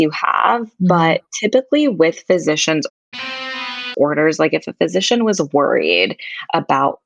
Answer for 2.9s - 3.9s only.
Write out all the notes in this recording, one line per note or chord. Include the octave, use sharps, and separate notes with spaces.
B3
C4
B3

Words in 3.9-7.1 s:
orders, like if a physician was worried about